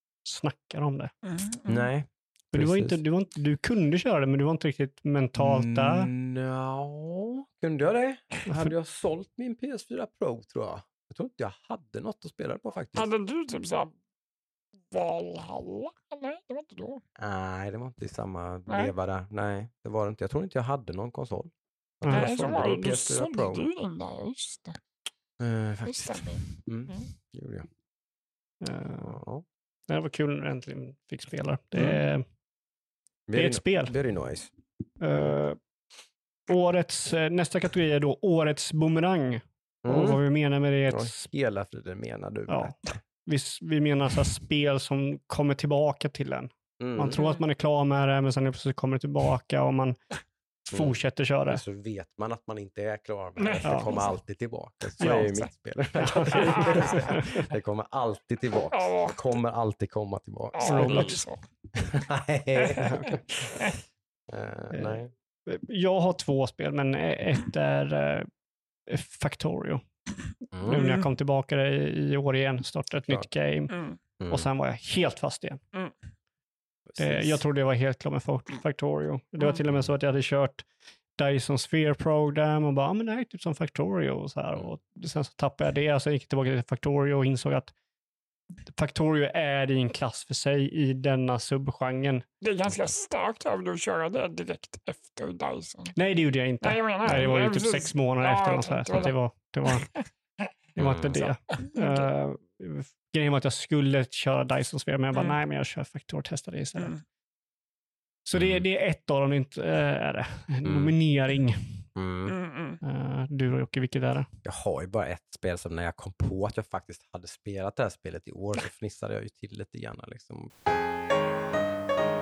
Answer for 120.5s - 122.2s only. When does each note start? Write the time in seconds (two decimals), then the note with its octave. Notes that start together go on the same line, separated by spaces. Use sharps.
120.66 F2 G#4
121.10 D#3 G#3 C#5
121.53 G2 D#5
121.89 C#5
121.97 D#3 G#3 D#5